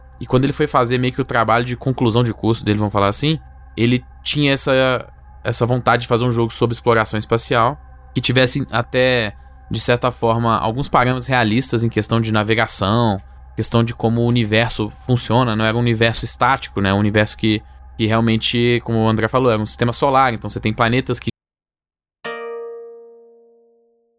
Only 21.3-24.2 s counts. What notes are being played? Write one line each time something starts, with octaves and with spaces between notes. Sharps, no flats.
A#3 A#4 D5 D#5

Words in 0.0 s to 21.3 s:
e quando ele foi fazer meio que o trabalho de conclusão de curso dele, vamos falar assim, ele tinha essa, essa vontade de fazer um jogo sobre exploração espacial, que tivesse até, de certa forma, alguns parâmetros realistas em questão de navegação, questão de como o universo funciona, não era um universo estático, né? Um universo que, que realmente, como o André falou, era um sistema solar, então você tem planetas que